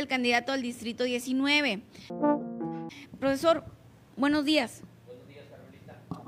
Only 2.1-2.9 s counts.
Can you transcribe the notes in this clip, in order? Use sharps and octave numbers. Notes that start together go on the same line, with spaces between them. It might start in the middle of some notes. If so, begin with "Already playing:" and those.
Already playing: F3 A#3
A#3 D4
A#3
E3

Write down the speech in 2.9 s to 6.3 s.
Profesor, buenos días. Buenos días, Carolita.